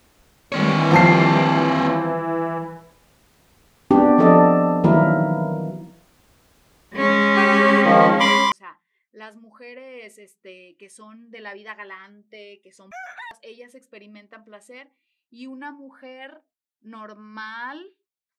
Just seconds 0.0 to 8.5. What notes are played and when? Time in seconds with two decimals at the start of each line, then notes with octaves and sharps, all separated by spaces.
0.52 D#3 E3 G3 C4 C#5
0.91 F3 A5 C7
3.91 B3 C4 D4 F#4 G4
4.18 F3 C4 D4 A4 D5 D#5
4.84 D#3 E3 F#3 A#3 E4 A#4
6.96 G#3 C#4
7.36 G4
7.84 D#3 F3
8.20 B5 C6 D6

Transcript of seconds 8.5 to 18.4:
sea, las mujeres este, que son de la vida galante, que son, ellas experimentan placer y una mujer normal